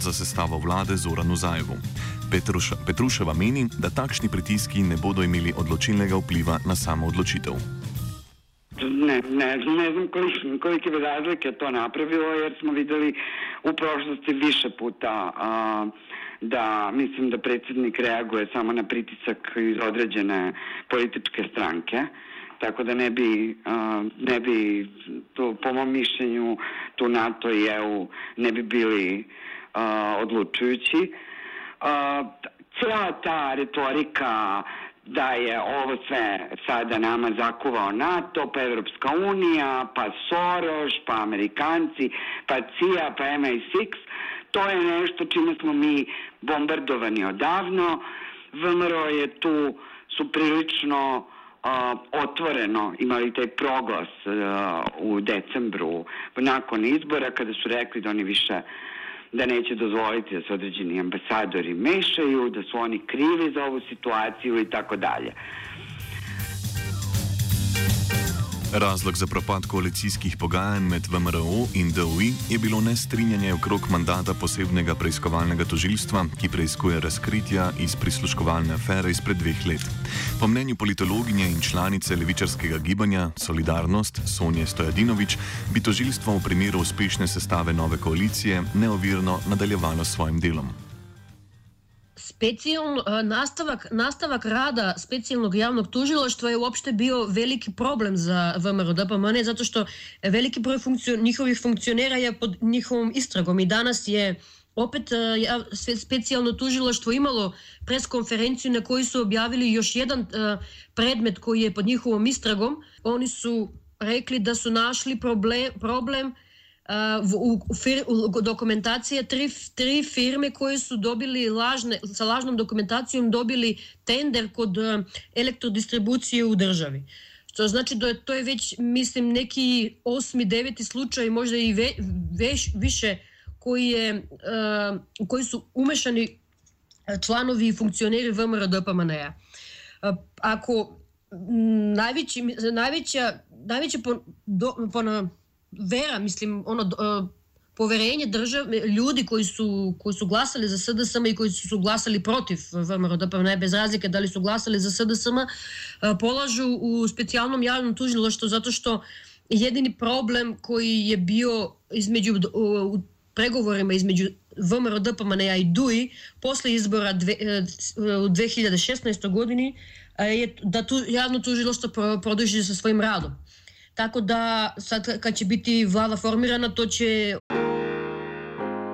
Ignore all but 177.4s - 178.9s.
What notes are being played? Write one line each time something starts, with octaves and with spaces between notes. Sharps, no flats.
D#2 D#3 G#3 F4 A#4
G#2 G#3 C4 F4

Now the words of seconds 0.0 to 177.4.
za sestavo vlade Zoranu Zajevu. Petruša, Petruševa meni, da takšni pritiski ne bodo imeli odločilnega vpliva na samo odločitev. Ne, ne, ne znam koliki, kolike bi razlike to napravilo, jer smo videli u prošlosti više puta a, da mislim da predsjednik reaguje samo na pritisak iz određene političke stranke. Tako da ne bi, ne bi to, po mom mišljenju tu NATO i EU ne bi bili odlučujući. A, cijela ta retorika da je ovo sve sada nama zakuvao NATO, pa Evropska unija, pa Soros, pa Amerikanci, pa CIA, pa MI6, to je nešto čime smo mi bombardovani odavno. VMRO je tu su prilično uh, otvoreno imali taj proglas uh, u decembru nakon izbora kada su rekli da oni više da neće dozvoliti da se određeni ambasadori mešaju, da su oni krivi za ovu situaciju i tako dalje. Razlog za propad koalicijskih pogajanj med VMRO in DOI je bilo nestrinjanje okrog mandata posebnega preiskovalnega tožilstva, ki preiskuje razkritja iz prisluškovalne afere izpred dveh let. Po mnenju politologinje in članice levičarskega gibanja Solidarnost Sonje Stojadinovič bi tožilstvo v primeru uspešne sestave nove koalicije neovirno nadaljevalo s svojim delom. Specijalno, nastavak, nastavak rada specijalnog javnog tužilaštva je uopšte bio veliki problem za VMRO DPMN, zato što veliki broj funkcion, njihovih funkcionera je pod njihovom istragom i danas je opet e, specijalno tužilaštvo imalo preskonferenciju na kojoj su objavili još jedan e, predmet koji je pod njihovom istragom. Oni su rekli da su našli problem, problem u, u dokumentacije tri, tri firme koje su dobili lažne, sa lažnom dokumentacijom dobili tender kod e, elektrodistribucije u državi. Što znači da to je već, mislim, neki osmi, deveti slučaj, možda i ve, veš, više koji, je, uh, koji su umešani članovi i funkcioneri VMR DPMN-a. Uh, ako najveći, najveća, najveća po, do, po, vera, mislim, ono, uh, poverenje države, ljudi koji su, koji su glasali za SDSM i koji su glasali protiv VMRO, pa ne bez razlike da li su glasali za SDSM, uh, polažu u specijalnom javnom tužiloštu zato što jedini problem koji je bio između u, pregovorima između VMRO, DPMN i DUI posle izbora dve, u 2016. godini je da tu javno tužiloštvo produži sa svojim radom. Tako da sad kad će biti vlada formirana, to će,